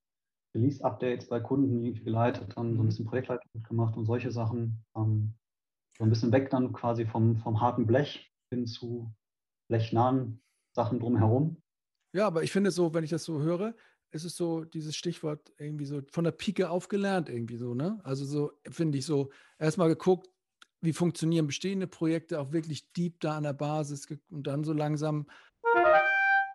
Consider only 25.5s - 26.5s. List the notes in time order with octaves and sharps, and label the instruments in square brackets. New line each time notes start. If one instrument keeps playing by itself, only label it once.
[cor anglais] A#4
F4
D#5
G5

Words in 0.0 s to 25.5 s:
Release-Updates bei Kunden irgendwie geleitet, dann so ein mhm. bisschen Projektleitung mitgemacht und solche Sachen. Ähm, so ein bisschen weg dann quasi vom, vom harten Blech hin zu blechnahen Sachen drumherum. Ja, aber ich finde so, wenn ich das so höre, ist es so dieses Stichwort irgendwie so von der Pike auf gelernt irgendwie so, ne? Also so finde ich so erstmal geguckt, wie funktionieren bestehende Projekte auch wirklich deep da an der Basis und dann so langsam